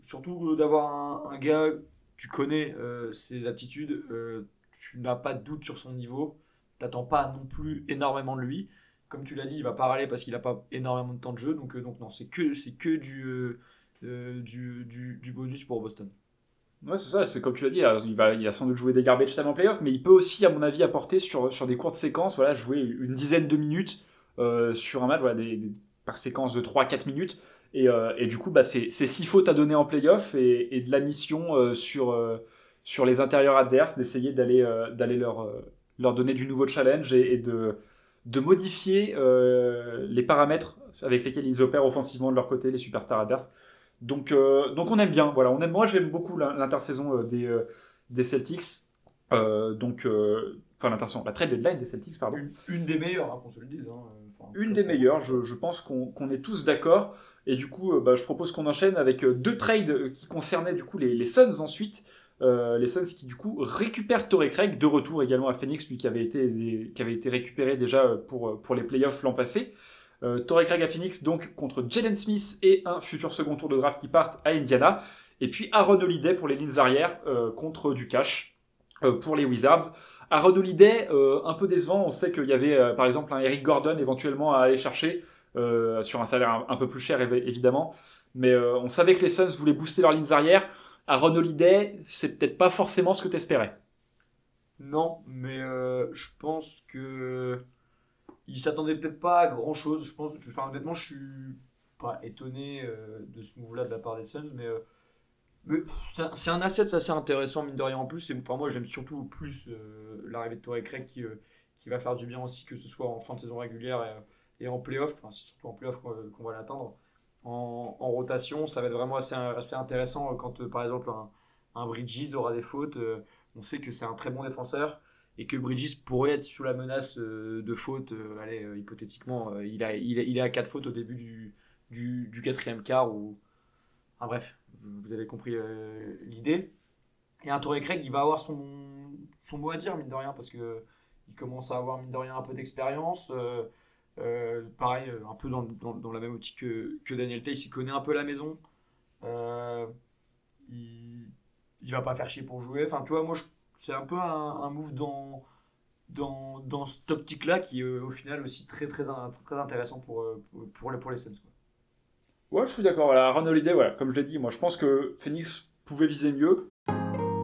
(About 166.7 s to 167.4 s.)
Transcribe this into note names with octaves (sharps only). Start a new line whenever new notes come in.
G#2 F3 C4 G#4
C5
A#4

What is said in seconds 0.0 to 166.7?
Surtout euh, d'avoir un, gars, tu connais ses aptitudes, tu n'as pas de doute sur son niveau, t'attends pas non plus énormément de lui. Comme tu l'as dit, il va pas râler parce qu'il n'a pas énormément de temps de jeu, donc, donc non, c'est que, que du, du, du bonus pour Boston. Ouais, c'est ça, c'est comme tu l'as dit, euh, il va, il va sans doute jouer des garbage time en playoff, mais il peut aussi, à mon avis, apporter sur, sur des courtes séquences, voilà, jouer une dizaine de minutes euh, sur un match, voilà, par séquence de 3-4 minutes. Et, euh, et du coup, bah, c'est c'est six fautes à donner en playoff et, de la mission euh, sur, sur les intérieurs adverses, d'essayer d'aller d'aller leur, leur donner du nouveau challenge et, et de, de modifier les paramètres avec lesquels ils opèrent offensivement de leur côté, les superstars adverses. Donc, euh, donc on aime bien. Voilà, on aime. Moi, j'aime beaucoup l'in- l'intersaison euh, des, euh, des Celtics. Euh, donc, euh, enfin l'intersaison, la trade deadline des Celtics, pardon. Une, une des meilleures, hein, qu'on se le dise. hein, enfin, Une des meilleures. Je, je pense qu'on est tous d'accord. Et du coup, bah, je propose qu'on enchaîne avec deux trades qui concernaient du coup les, les Suns ensuite. Euh, les Suns qui du coup récupèrent Torrey Craig de retour également à Phoenix, lui qui avait été, qui avait été récupéré déjà pour, pour les playoffs l'an passé. Euh, Torrey Craig à Phoenix donc contre Jalen Smith et un futur second tour de draft qui partent à Indiana. Et puis Aaron Holiday pour les lignes arrières euh, contre du cash euh, pour les Wizards. Aaron Holiday, euh, un peu décevant. On sait qu'il y avait par exemple un Eric Gordon éventuellement à aller chercher sur un salaire un, peu plus cher évi- évidemment. Mais on savait que les Suns voulaient booster leurs lignes arrières. Aaron Holiday, c'est peut-être pas forcément ce que t'espérais. Non, mais je pense que il s'attendait peut-être pas à grand chose. Je pense, enfin honnêtement, je suis pas étonné euh, de ce move-là de la part des Suns, mais euh, C'est un asset assez intéressant, mine de rien en plus. Et, enfin, moi, j'aime surtout plus l'arrivée de Torrey Craig qui, qui va faire du bien aussi, que ce soit en fin de saison régulière et, en playoff. Enfin, c'est surtout en playoff qu'on va l'attendre. En, rotation, ça va être vraiment assez, assez intéressant quand, par exemple, un Bridges aura des fautes. on sait que c'est un très bon défenseur et que Bridges pourrait être sous la menace euh, de faute, euh, allez, euh, hypothétiquement, il, a, il, est à 4 fautes au début du, du, du quatrième quart. Ou... Enfin, bref, vous avez compris l'idée. Et un Touré Craig, il va avoir son, son mot à dire, mine de rien, parce que il commence à avoir, mine de rien, un peu d'expérience. pareil, un peu dans, dans, la même optique que, Daniel Tay, il connaît un peu la maison. il, il va pas faire chier pour jouer. Enfin, tu moi, c'est un peu un, move dans, dans, dans cette optique-là qui est au final aussi très, très, très, intéressant pour, euh, pour, les, pour les Suns. Ouais, je suis d'accord. Voilà, Ron Holiday, comme je l'ai dit, moi je pense que Phoenix pouvait viser mieux.